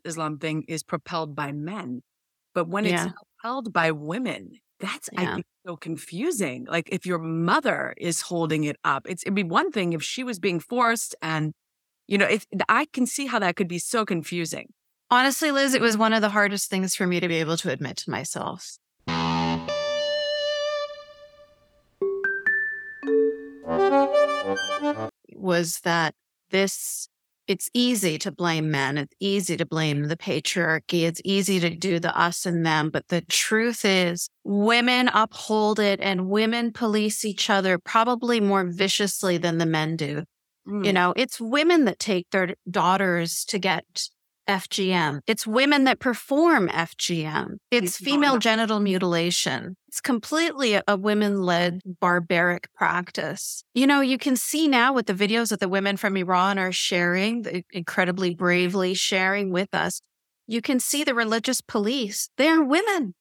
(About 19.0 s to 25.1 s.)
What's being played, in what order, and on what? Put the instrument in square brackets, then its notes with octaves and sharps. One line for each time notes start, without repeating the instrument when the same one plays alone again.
[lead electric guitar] E2
D5
[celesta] G4
G6
A6
[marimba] C#4 A4
[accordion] E2
G4
C#4
D5
D5
G2
G6
D5
D4
A2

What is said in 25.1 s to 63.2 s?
was that this. It's easy to blame men. It's easy to blame the patriarchy. It's easy to do the us and them. But the truth is women uphold it and women police each other probably more viciously than the men do. Mm. You know, it's women that take their daughters to get FGM. It's women that perform FGM. It's female genital mutilation. It's completely a, a women led barbaric practice. You know, you can see now with the videos that the women from Iran are sharing, incredibly bravely sharing with us. You can see the religious police. They're women.